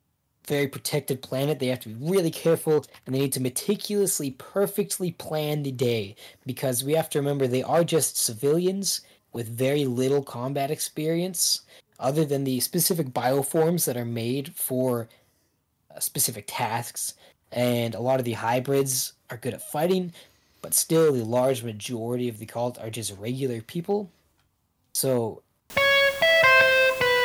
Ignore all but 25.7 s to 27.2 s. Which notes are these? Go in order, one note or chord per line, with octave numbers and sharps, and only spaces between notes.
C#5
E5
C5
C5
B4